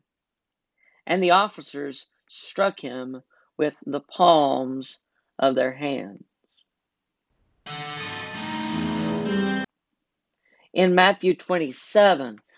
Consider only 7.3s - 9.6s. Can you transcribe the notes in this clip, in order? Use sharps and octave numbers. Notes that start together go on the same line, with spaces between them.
A4 F#5
A4 D#5
A2 D#4
E2
G3 C4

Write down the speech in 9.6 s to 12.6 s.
In Matthew 27,